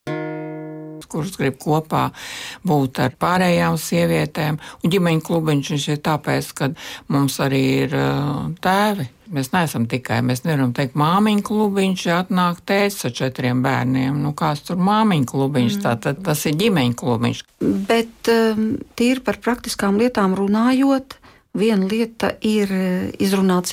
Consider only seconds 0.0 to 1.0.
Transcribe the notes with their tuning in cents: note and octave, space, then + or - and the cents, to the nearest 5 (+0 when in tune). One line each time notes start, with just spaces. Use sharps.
D#3 +0 F4 +40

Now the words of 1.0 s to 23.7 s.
kuras grib kopā būt ar pārējām sievietēm. Un ģimeņa klubiņš ir tāpēc, ka mums mums arī ir uh, tēvi. Mēs neesam tikai, mēs nevaram teikt, māmiņa klubiņš, atnāk tēvs ar četriem bērniem. Nu, kāds tur māmiņa klubiņš, mm. tātad tas ir ģimeņa klubiņš. Bet um, tīri par praktiskām lietām runājot, viena lieta ir uh, izrunāt